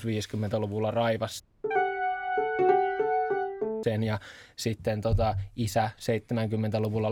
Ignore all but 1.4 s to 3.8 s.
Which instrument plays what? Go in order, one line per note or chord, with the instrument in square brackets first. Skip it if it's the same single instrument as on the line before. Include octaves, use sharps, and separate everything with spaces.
[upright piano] A4
[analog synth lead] G5
[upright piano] G4 [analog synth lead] F#5
[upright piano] A4
F#4
G4
A4
G4
A3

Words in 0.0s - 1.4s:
50-luvulla raivas